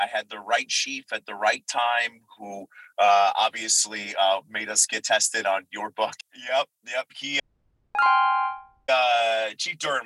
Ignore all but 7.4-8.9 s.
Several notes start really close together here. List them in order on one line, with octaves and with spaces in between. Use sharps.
G#5 F6 C6 G5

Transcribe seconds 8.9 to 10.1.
uh, Chief Duren